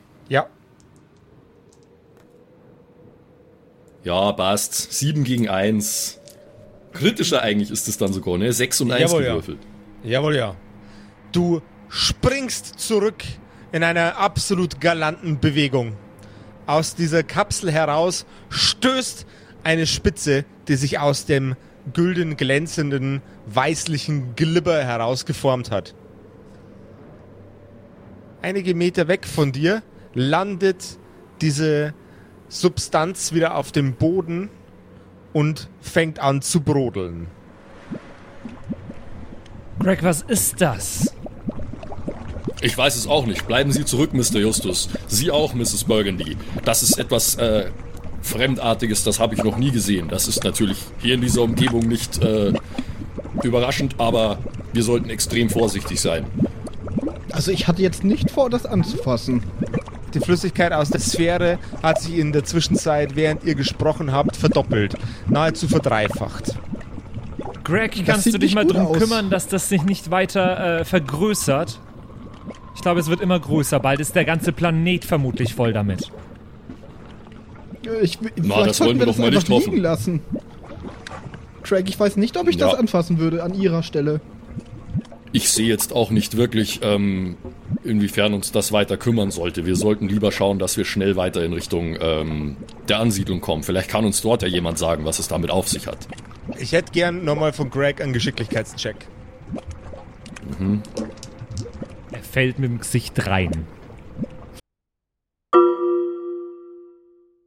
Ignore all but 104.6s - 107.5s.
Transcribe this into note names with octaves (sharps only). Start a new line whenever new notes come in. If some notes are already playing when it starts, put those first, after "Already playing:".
F4 B4 D6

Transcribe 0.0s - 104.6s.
Ja. Ja, passt. 7 gegen 1. Kritischer eigentlich ist es dann sogar, ne? 6 und 1 Jawohl, ja. gewürfelt. Jawohl, ja. Du springst zurück in einer absolut galanten Bewegung. Aus dieser Kapsel heraus stößt eine Spitze, die sich aus dem gülden glänzenden weißlichen Glibber herausgeformt hat. Einige Meter weg von dir landet diese Substanz wieder auf dem Boden und fängt an zu brodeln. Greg, was ist das? Ich weiß es auch nicht. Bleiben Sie zurück, Mr. Justus. Sie auch, Mrs. Burgundy. Das ist etwas äh, Fremdartiges, das habe ich noch nie gesehen. Das ist natürlich hier in dieser Umgebung nicht äh, überraschend, aber wir sollten extrem vorsichtig sein. Also ich hatte jetzt nicht vor, das anzufassen. Die Flüssigkeit aus der Sphäre hat sich in der Zwischenzeit, während ihr gesprochen habt, verdoppelt. Nahezu verdreifacht. Greg, kannst du dich mal drum aus. kümmern, dass das sich nicht weiter äh, vergrößert? Ich glaube, es wird immer größer. Bald ist der ganze Planet vermutlich voll damit. Ich, Na, das wollen wir doch mal nicht hoffen. liegen lassen. Craig, ich weiß nicht, ob ich Ja. das anfassen würde an ihrer Stelle. Ich sehe jetzt auch nicht wirklich, ähm, inwiefern uns das weiter kümmern sollte. Wir sollten lieber schauen, dass wir schnell weiter in Richtung ähm, der Ansiedlung kommen. Vielleicht kann uns dort ja jemand sagen, was es damit auf sich hat. Ich hätte gern nochmal von Greg einen Geschicklichkeitscheck. Er fällt mit dem Gesicht rein.